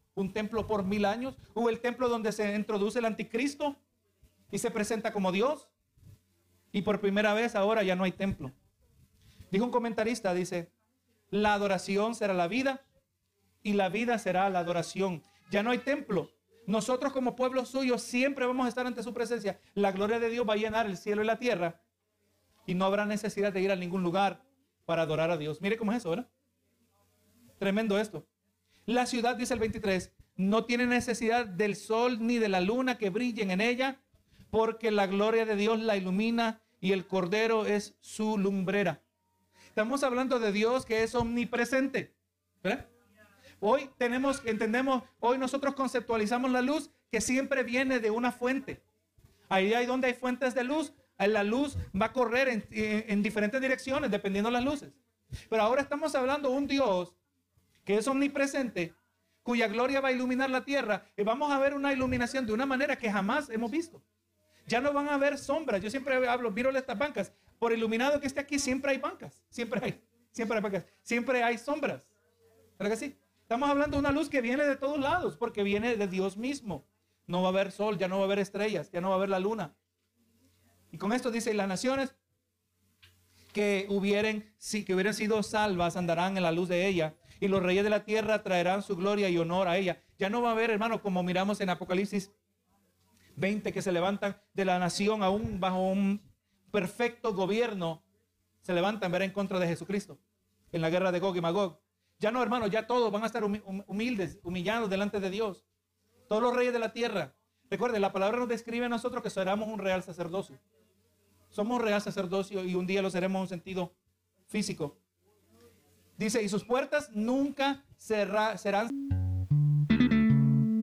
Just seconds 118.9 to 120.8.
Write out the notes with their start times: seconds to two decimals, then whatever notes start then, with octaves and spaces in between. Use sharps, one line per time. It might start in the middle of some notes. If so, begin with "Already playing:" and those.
Already playing: C#4
119.10 F#2
119.50 D3
119.90 D2 A3
120.00 B3
120.11 A3
120.29 C#3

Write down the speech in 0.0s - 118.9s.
un templo por mil años. Hubo el templo donde se introduce el anticristo y se presenta como Dios. Y por primera vez ahora ya no hay templo. Dijo un comentarista, dice, la adoración será la vida y la vida será la adoración. Ya no hay templo. Nosotros como pueblo suyo siempre vamos a estar ante su presencia. La gloria de Dios va a llenar el cielo y la tierra y no habrá necesidad de ir a ningún lugar para adorar a Dios. Mire cómo es eso, ¿verdad? Tremendo esto. La ciudad, dice el 23, no tiene necesidad del sol ni de la luna que brillen en ella, porque la gloria de Dios la ilumina y el Cordero es su lumbrera. Estamos hablando de Dios que es omnipresente. Hoy tenemos, entendemos, hoy nosotros conceptualizamos la luz que siempre viene de una fuente. Ahí hay donde hay fuentes de luz, la luz va a correr en, en diferentes direcciones dependiendo de las luces. Pero ahora estamos hablando de un Dios que es omnipresente, cuya gloria va a iluminar la tierra y vamos a ver una iluminación de una manera que jamás hemos visto. Ya no van a haber sombras. Yo siempre hablo, miro estas bancas. Por iluminado que esté aquí, siempre hay bancas. Siempre hay. Siempre hay bancas. Siempre hay sombras. ¿Verdad que sí? Estamos hablando de una luz que viene de todos lados, porque viene de Dios mismo. No va a haber sol, ya no va a haber estrellas, ya no va a haber la luna. Y con esto dice, las naciones que hubieran, sí, que hubieran sido salvas andarán en la luz de ella. Y los reyes de la tierra traerán su gloria y honor a ella. Ya no va a haber, hermano, como miramos en Apocalipsis 20 que se levantan de la nación aún bajo un perfecto gobierno, se levantan ver en contra de Jesucristo en la guerra de Gog y Magog. Ya no, hermano, ya todos van a estar humildes, humillados delante de Dios. Todos los reyes de la tierra. Recuerden, la palabra nos describe a nosotros que seremos un real sacerdocio. Somos un real sacerdocio y un día lo seremos en un sentido físico. Dice, y sus puertas nunca serán